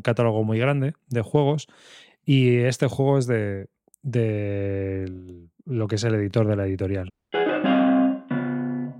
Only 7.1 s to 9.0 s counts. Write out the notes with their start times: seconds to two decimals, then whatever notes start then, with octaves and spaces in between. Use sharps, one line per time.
7.34 G#4 B4 F#5
7.46 D#4 F#4 B4 C5
7.64 G3 C4 C#5 D#5 F5
8.31 C#3 B3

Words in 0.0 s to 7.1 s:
catálogo muy grande de juegos y este juego es de, lo que es el editor de la editorial,